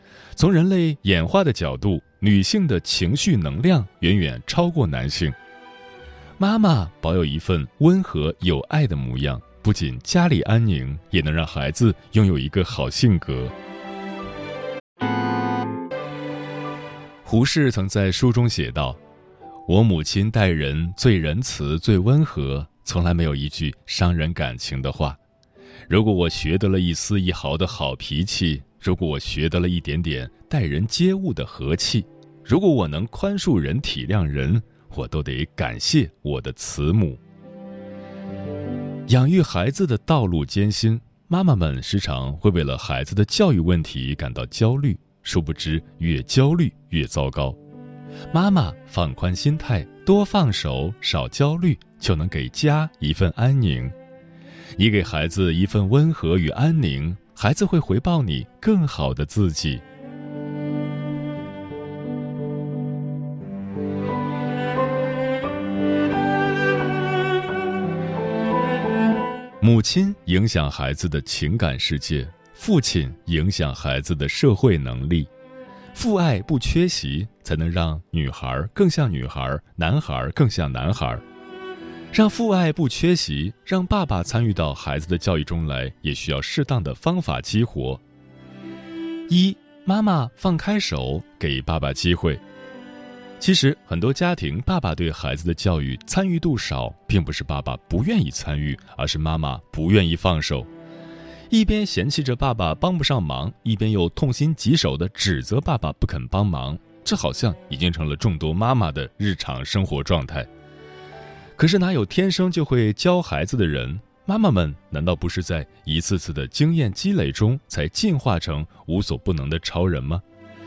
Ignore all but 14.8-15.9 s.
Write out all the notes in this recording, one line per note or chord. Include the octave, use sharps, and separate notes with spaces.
A2 F3 B3 C4 G#4 A4 F#5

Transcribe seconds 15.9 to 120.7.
胡适曾在书中写道：“我母亲待人最仁慈、最温和，从来没有一句伤人感情的话。如果我学得了一丝一毫的好脾气，如果我学得了一点点待人接物的和气。”如果我能宽恕人、体谅人，我都得感谢我的慈母。养育孩子的道路艰辛，妈妈们时常会为了孩子的教育问题感到焦虑，殊不知越焦虑越糟糕。妈妈放宽心态，多放手，少焦虑，就能给家一份安宁。你给孩子一份温和与安宁，孩子会回报你更好的自己。母亲影响孩子的情感世界，父亲影响孩子的社会能力。父爱不缺席，才能让女孩更像女孩，男孩更像男孩。让父爱不缺席，让爸爸参与到孩子的教育中来，也需要适当的方法激活。一，妈妈放开手，给爸爸机会。其实，很多家庭，爸爸对孩子的教育参与度少，并不是爸爸不愿意参与，而是妈妈不愿意放手。一边嫌弃着爸爸帮不上忙，一边又痛心疾首地指责爸爸不肯帮忙，这好像已经成了众多妈妈的日常生活状态。可是，哪有天生就会教孩子的人？妈妈们难道不是在一次次的经验积累中，才进化成无所不能的超人吗？